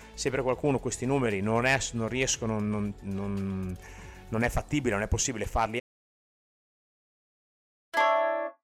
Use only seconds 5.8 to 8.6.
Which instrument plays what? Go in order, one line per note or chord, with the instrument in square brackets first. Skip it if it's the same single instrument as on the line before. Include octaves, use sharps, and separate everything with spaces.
[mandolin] E4
D4
C#5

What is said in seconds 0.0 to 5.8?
Se per qualcuno questi numeri non, è, non riescono, non, non, non, è fattibile, non è possibile farli